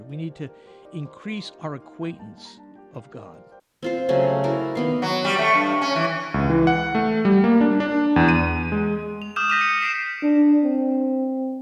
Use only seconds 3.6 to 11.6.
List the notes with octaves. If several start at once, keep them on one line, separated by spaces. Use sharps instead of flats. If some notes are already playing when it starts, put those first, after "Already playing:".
C4 F4 C5
C#3 F#3 A3 C#4
E4 F#4 A#4 D5
D#3 B3 F5
F#3
G3
A3
G2
C#4
E3
C#2
E3
F#5
A3
G3
A#3
D4
D4
E2
D#7
G#3
F7
D6 D#6 F6 G6 E7
G6 A#6 B6 D#7 F7
C#7
B6 C7 D7 E7
D4
C4